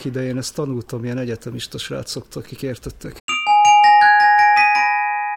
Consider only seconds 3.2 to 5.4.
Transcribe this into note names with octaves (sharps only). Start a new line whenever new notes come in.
D#6 D7 F7
G#5
G#5 D7 F7
G#5 A#6
F#6 G#6
G#5 A#6
G#5 A#6 D7
D#6 B6 D#7
B5 A#6 D7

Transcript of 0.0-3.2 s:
idején, ezt tanultam ilyen egyetemista srácoktól, akik értettek